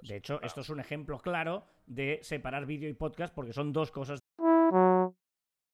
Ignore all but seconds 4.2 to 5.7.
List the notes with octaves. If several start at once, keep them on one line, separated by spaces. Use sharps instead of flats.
E4
F#3